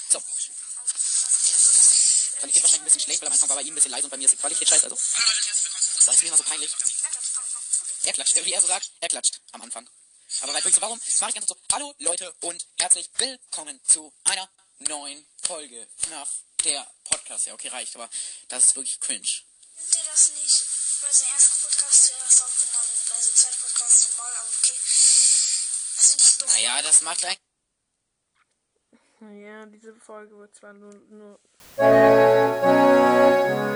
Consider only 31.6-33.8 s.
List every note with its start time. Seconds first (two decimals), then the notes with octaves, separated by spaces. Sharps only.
31.79 B2 A3 C#4 C#5
31.91 D#5
32.03 C#5
32.62 B2 F#3 C#4 C#5
33.45 C#3 G#3 B3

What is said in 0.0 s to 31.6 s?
So. Qualität wahrscheinlich ein bisschen schlecht, weil am Anfang war bei ihm ein bisschen leise und bei mir ist die Qualität scheiße, also. Das ist mir immer so peinlich. Er klatscht, wie er so sagt, er klatscht am Anfang. Aber weil warum mache ich ganz so, hallo Leute und herzlich willkommen zu einer neuen Folge nach der Podcast. Ja, okay, reicht, aber das ist wirklich cringe. Nimmt ihr das nicht bei seinem ersten Podcast zuerst auf und dann bei seinem zweiten Podcast morgen am okay? Also nicht doof. Naja, das macht eigentlich. Naja, diese Folge wird zwar nur, nur